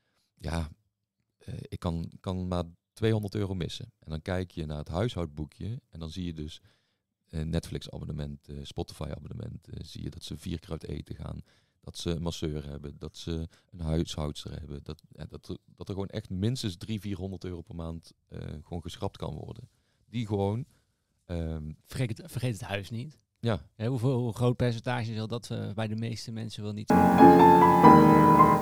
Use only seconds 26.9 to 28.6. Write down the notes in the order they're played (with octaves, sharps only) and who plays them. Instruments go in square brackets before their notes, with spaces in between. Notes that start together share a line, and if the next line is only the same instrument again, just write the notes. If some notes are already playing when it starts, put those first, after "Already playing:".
Already playing: [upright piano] F#1 F2 C3 G#5
F2 C#3 F3 G#5
A5
B5
E1 D#2 D#3 B5
C6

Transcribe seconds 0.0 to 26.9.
ja, eh, ik kan, kan maar 200 euro missen. En dan kijk je naar het huishoudboekje en dan zie je dus eh, Netflix-abonnement, eh, Spotify-abonnement. eh, zie je dat ze vier keer uit eten gaan. Dat ze een masseur hebben, dat ze een huishoudster hebben. Dat, ja, dat, er, dat er gewoon echt minstens 300, 400 euro per maand gewoon geschrapt kan worden. Die gewoon, ehm, Vergeet, het, vergeet het huis niet. ja, Hè, hoeveel, hoe groot percentage zal dat eh, bij de meeste mensen wel niet